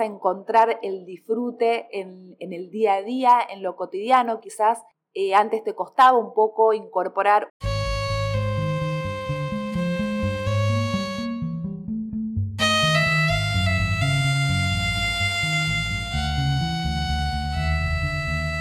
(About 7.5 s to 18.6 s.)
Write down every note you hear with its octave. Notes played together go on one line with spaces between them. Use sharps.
G#1 C#5
G#1
G#1
G#2 C5
D#3
D#3
G2
D3
G#3
F3 C5
G#3
G2
G#2 C#5
A#3
G3
A#3
E3
G3
A3
A3
G2
A3 D#5
D#3
E5
D#3
G#1 F5
F#2
E5
G#1
C#3 F5
C#3
F#2
A1
G2
G2
D#3
A1
G2
D2 F#5
C#3
E3
D2
D2
D2
D#2 E5
F1
D3
D#2